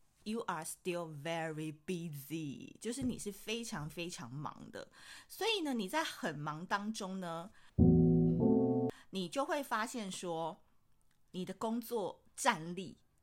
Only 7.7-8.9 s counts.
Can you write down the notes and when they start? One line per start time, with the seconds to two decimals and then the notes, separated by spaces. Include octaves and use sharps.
7.78 A1 A2 F#3 B3
8.39 B2 A3 C4 F#4